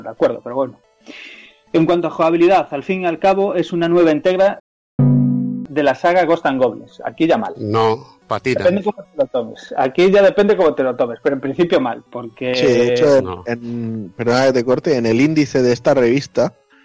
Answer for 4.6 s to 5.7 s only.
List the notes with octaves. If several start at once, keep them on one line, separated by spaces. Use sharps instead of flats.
C#3 G3 B3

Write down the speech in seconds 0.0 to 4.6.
de acuerdo, pero bueno. En cuanto a jugabilidad, al fin y al cabo es una nueva entrega